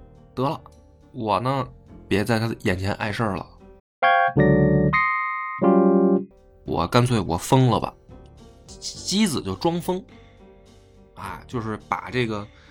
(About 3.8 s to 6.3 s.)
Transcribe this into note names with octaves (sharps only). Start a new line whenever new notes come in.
C5 F5 G5 C#6 G6 G#6
C#2 D3 F#3 D5 A#6
C6 D#6 A#6 C7 C#7
F#3 G3 C#4 F4 G4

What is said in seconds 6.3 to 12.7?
我干脆我疯了吧。”箕子就装疯，啊，就是把这个